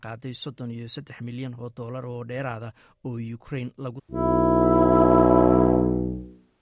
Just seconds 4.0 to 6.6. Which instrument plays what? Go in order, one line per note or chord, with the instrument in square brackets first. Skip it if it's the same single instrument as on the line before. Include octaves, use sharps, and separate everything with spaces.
[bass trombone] B1 [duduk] E4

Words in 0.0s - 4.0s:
qaaday soddon iyo saddex milyan oo doolar oo dheeraada oo ukraine lagu